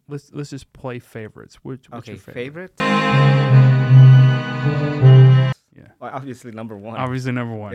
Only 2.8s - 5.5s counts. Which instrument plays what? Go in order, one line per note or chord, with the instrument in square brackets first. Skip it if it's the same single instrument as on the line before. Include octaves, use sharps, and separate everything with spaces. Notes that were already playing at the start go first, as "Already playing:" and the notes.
Already playing: [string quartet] D#3 G#3 C4 F4
[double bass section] C#3
[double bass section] C3 [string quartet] D#3 G#3 B3
[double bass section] C3
D3
[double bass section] C3 [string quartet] E3 G3 C4 E4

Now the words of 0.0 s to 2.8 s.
Let's let's just play favorites. Which, what's okay, your favorite?